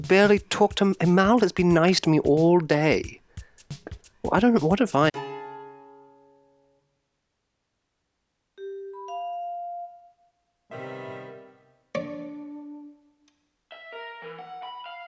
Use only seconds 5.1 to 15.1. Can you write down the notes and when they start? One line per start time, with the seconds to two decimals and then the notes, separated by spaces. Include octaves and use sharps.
5.14 C#3 G#4 A5
8.58 G4
8.93 B5
9.08 F5
10.71 C3 D#3 G3 B3 E5
11.95 D4 C#5 D5
13.72 E5
13.93 A#4
14.22 E3
14.38 F#5
14.63 B5
14.86 F5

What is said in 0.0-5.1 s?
barely talk to Mal. Has been nice to me all day. Well, I don't know. What if I